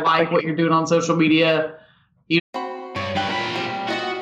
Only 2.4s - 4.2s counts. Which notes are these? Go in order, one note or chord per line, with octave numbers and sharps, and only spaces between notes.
C4 F#4 B5
G2 C#5
G2 B4 G5 B5
A#2 A#4 B5
G3 C4 A#4
F4 F#4 D#5 F#5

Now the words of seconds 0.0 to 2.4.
like what you're doing on social media. You